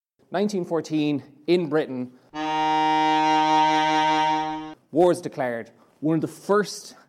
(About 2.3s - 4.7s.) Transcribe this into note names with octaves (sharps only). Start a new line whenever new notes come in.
D#3 A#5